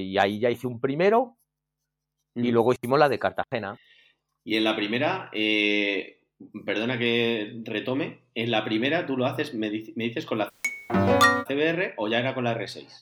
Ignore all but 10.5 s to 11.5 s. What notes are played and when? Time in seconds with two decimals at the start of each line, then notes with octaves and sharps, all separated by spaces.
10.65 C#7
10.90 G2 A#2
11.07 B3 C#4
11.21 D6 F6 A#6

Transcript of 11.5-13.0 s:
CBR o ya era con la R6.